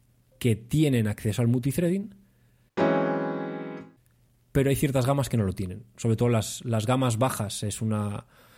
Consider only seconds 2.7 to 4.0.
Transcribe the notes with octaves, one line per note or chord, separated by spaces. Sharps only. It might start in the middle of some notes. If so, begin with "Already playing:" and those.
E3 F#3 G#3 C4 C#4 E4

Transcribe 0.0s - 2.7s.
que tienen acceso al multithreading,